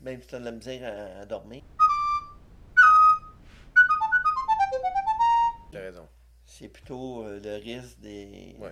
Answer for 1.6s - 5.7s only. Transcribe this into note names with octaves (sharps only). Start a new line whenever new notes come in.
D#6
D6
F#6
D#6
F#6
D#6
A5
F#6
D#6
C6
A5
G5
C5
F#5
G5
A5
A#5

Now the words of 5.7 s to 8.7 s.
T'as raison. C'est plutôt euh, le risque des- Ouais.